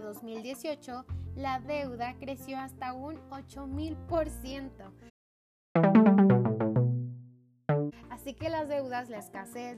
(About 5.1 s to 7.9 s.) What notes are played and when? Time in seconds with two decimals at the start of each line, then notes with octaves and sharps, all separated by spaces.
5.75 E3
5.83 G3
5.95 A3
6.06 G3
6.18 G3
6.30 B2
6.45 A2
6.60 A2
6.76 B2
7.69 D3